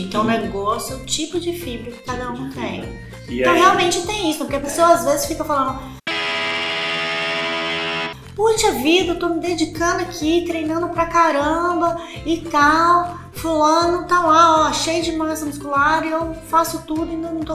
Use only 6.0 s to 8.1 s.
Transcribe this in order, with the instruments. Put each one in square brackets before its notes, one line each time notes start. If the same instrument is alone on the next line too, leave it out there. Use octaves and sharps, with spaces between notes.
[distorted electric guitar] E4 G#4